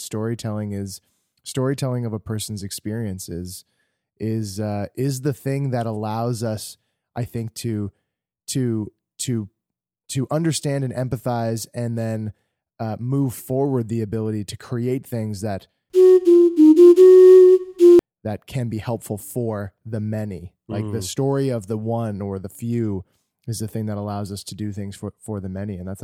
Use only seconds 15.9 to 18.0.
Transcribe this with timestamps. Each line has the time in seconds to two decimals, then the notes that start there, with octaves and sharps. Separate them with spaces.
15.95 F#4
16.26 F4
16.57 D#4
16.77 F4
16.97 F#4
17.80 F4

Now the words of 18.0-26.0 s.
that can be helpful for the many. Like the Mm. story of the one or the few is the thing that allows us to do things for for the many, and that's